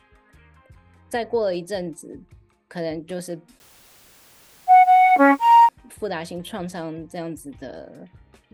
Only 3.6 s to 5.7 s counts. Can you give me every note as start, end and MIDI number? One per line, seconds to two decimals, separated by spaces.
4.68 4.83 78
4.86 5.16 78
5.17 5.32 61
5.40 5.64 82